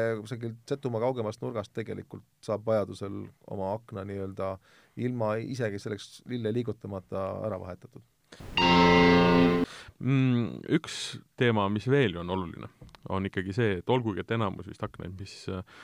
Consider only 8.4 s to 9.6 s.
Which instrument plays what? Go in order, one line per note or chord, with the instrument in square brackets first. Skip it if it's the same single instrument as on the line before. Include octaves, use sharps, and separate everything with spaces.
[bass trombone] F2 [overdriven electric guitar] C4 A#5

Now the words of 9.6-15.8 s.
mm,. Üks teema, mis veel on oluline, on ikkagi see, et olgugi, et enamus vist aknaid, mis äh,